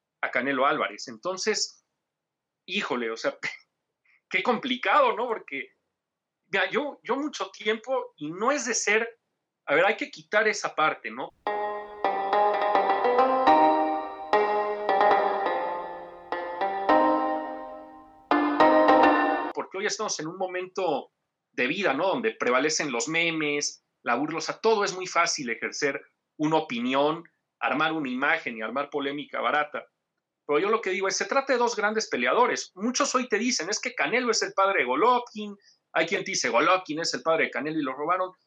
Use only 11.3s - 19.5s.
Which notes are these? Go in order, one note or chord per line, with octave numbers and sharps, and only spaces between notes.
G#3
G3
G#3
G3
G#3
G3
G3
B3
C4
D#4 G4
G#3
G3
G#3
G3
F3
F3
G3
C4 D#4
D4 F4
C4 D#4
C4 D#4
D4 F4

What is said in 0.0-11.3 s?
a Canelo Álvarez. Entonces, híjole, o sea, qué complicado, ¿no? Porque mira, yo, yo mucho tiempo, y no es de ser, a ver, hay que quitar esa parte, ¿no?